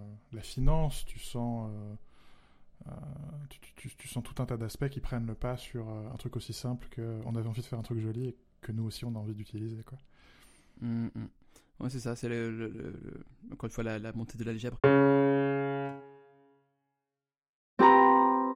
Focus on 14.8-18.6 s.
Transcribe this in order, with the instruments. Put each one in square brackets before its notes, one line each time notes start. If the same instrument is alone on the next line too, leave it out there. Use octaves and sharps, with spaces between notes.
[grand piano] C#3
[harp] C4 G4 B4 A#5